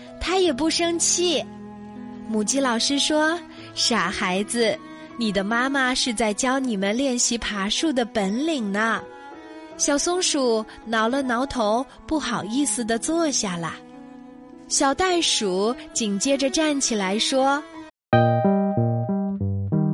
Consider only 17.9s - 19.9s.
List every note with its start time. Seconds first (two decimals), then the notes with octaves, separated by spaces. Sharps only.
18.13 A#2 D#5 G5
18.45 G3
18.77 A#2
19.09 G3
19.41 G2
19.72 D#3 G3